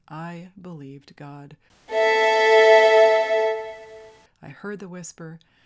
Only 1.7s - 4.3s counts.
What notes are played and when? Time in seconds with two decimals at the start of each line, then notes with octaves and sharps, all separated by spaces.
1.93 A4 E5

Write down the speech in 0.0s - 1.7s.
I believed God.